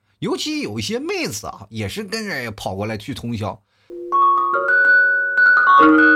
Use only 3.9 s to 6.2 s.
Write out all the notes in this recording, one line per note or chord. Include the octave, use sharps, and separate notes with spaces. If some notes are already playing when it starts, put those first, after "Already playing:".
Already playing: F4 B4
C#6
D#6
D#6
F#4 A#4 C#5 F6
F#6
F#6
F#6
F6
D#6
C#6
D#4 A#4 C#5 D#6 F6
D#6
F#6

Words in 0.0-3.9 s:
尤其有一些妹子啊，也是跟着跑过来去通宵，